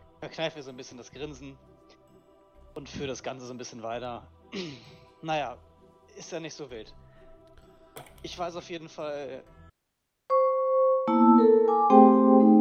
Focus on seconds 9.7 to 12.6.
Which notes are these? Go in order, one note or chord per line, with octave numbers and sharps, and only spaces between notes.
C5 C#6
A#3 B3 E4 A5 E6
A4 A#4
G#5 D6
A3 C4 G4 G#4 C5 G5
A3 D#4